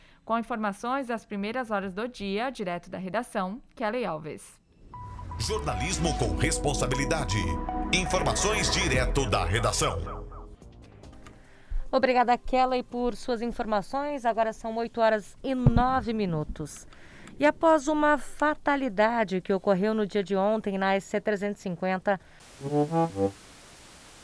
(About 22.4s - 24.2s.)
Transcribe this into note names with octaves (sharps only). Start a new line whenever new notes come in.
C#3
D3
E3
G2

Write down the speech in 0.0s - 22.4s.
Com informações das primeiras horas do dia, direto da redação, Kelly Alves. Jornalismo com responsabilidade. Informações direto da redação. Obrigada, Kelly, por suas informações. Agora são 8 horas e 9 minutos. E após uma fatalidade que ocorreu no dia de ontem na SC350,